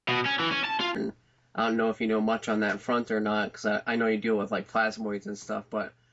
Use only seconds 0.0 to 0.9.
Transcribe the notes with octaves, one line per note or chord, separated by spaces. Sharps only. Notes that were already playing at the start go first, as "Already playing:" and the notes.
B2
C#4
E3
C#4
A5
F4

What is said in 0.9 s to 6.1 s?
And I don't know if you know much on that front or not, because I, I know you deal with like plasmoids and stuff, but